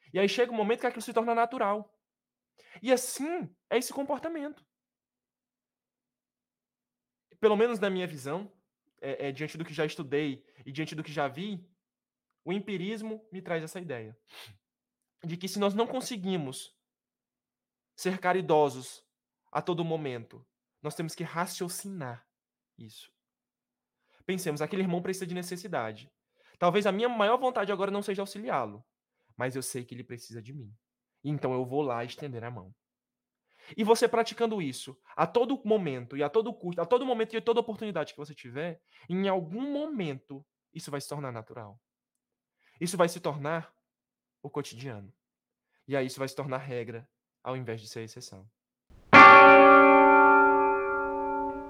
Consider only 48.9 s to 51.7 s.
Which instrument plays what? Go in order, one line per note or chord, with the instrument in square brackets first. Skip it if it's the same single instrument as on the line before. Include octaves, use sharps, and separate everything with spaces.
[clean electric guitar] C#4 D4 G4